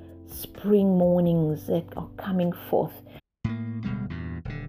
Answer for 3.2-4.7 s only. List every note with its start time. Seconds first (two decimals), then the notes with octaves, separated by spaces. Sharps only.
3.44 A2 A#3
3.84 D1 B2 G3 G#3
4.10 E2 G2 A#2
4.45 D#1 D3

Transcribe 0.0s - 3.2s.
spring mornings that are coming forth